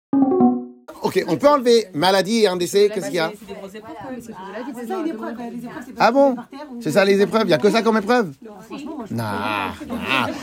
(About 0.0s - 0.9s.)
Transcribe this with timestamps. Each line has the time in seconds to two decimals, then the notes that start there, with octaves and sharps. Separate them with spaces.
0.13 C#4
0.22 C4
0.31 F#4
0.40 B3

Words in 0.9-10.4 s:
ok, on peut enlever maladie et un décès, qu'est-ce qu'il y a Ah bon C'est ça les épreuves Il y a que ça comme épreuve Non, franchement, moi, je Non, non.